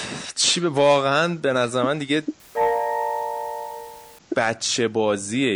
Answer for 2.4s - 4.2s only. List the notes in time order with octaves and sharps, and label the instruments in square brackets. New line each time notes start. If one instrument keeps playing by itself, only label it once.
[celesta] A#4 D5 F5 A5 A#5 A#6